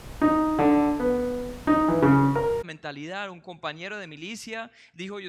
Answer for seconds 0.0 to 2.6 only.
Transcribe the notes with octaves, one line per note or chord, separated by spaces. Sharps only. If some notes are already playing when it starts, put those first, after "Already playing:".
D#4
D3
B3
D#4
E3
C#3
A#4